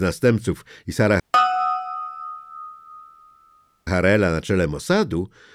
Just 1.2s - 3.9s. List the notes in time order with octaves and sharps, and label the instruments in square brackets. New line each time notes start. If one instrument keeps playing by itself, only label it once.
[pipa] F#5 [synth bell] D#6 E6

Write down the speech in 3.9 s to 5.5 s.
Harela na czele Mossadu,